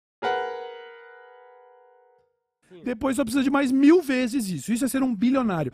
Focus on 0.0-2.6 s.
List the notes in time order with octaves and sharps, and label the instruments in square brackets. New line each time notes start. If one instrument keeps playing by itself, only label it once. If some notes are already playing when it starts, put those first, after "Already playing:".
[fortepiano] G#4 A#4 B4 F#5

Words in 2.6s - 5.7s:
depois só precisa de mais mil vezes isso. Isso é ser um bilionário.